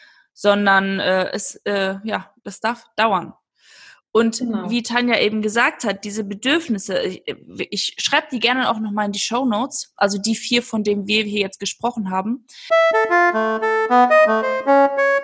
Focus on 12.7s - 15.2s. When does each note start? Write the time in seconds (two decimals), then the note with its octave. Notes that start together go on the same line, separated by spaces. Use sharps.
12.71 E5
12.94 A4
13.10 F4
13.34 A3
13.62 A4
13.90 B3
14.10 D#5
14.27 A3
14.42 C5
14.66 C#4
14.98 C#5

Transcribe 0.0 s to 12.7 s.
sondern äh, es, äh, ja, das darf dauern. Und genau. wie Tanja eben gesagt hat, diese Bedürfnisse, ich, ich schreibe die gerne auch nochmal in die Show Notes, also die vier, von denen wir hier jetzt gesprochen haben,